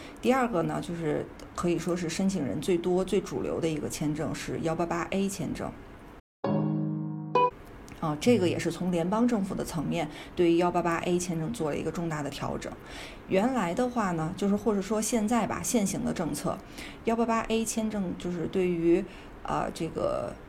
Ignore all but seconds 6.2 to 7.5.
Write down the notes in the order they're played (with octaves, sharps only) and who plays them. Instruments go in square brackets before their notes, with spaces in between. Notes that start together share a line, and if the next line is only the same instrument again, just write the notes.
[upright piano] G#2 D#3 F#3 [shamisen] C#5
[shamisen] B4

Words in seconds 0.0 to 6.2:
第二个呢，就是 可以说是申请人最多、最主流的一个签证是幺八八 A 签证。